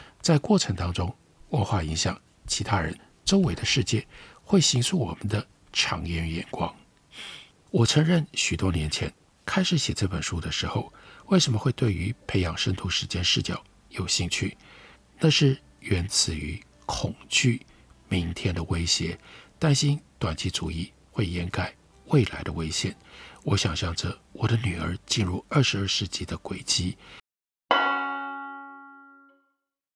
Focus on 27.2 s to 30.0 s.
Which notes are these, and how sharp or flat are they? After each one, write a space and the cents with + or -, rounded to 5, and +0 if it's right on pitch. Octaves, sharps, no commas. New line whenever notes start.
C#4 +0 F#4 +10 B5 +15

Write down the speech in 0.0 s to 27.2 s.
在过程当中，文化影响其他人、周围的世界，会形塑我们的长远眼光。我承认，许多年前开始写这本书的时候，为什么会对于培养深度时间视角有兴趣？那是源自于恐惧。明天的威胁，担心短期主义会掩盖未来的危险。我想象着我的女儿进入二十二世纪的轨迹，